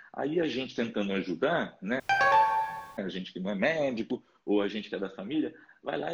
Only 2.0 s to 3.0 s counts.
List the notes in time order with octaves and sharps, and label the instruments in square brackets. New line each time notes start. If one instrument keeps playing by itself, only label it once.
[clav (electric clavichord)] G5
C#5
A5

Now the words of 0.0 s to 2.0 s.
Aí a gente tentando ajudar, né?